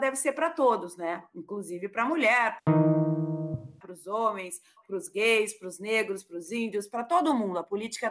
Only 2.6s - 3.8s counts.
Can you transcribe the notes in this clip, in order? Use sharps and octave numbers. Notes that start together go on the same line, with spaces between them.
D#3 E3 D#4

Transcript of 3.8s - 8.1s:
para os homens, para os gays, para os negros, para os índios, para todo mundo. A política